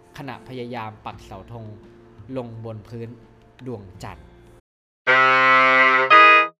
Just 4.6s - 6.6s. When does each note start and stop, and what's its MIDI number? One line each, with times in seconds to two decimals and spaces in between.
5.08 6.03 48
6.10 6.40 52
6.10 6.40 68
6.10 6.40 70
6.10 6.40 75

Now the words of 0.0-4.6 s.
ขณะพยายามปักเสาธงลงบนพื้นดวงจันทร์